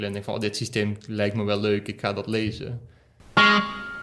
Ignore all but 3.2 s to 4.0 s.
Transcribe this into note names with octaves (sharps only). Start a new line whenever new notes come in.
G#3 C#6 F6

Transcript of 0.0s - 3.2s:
En denk van, oh, dit systeem lijkt me wel leuk, ik ga dat lezen.